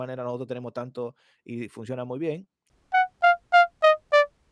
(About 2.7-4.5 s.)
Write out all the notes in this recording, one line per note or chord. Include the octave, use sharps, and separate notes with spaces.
F#5
F5
F5
D#5
D5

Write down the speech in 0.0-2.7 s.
manera nosotros tenemos tanto y funciona muy bien,